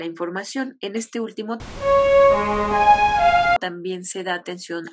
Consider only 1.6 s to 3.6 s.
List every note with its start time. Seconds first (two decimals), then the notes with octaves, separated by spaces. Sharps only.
1.81 C#5
2.33 G#3
2.75 G#5
3.21 F5